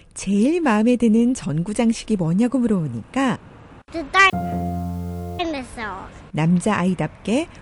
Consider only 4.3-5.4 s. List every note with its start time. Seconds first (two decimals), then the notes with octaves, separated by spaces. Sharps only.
4.33 F2 F5
4.52 F2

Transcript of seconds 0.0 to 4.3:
제일 마음에 드는 전구 장식이 뭐냐고 물어보니까.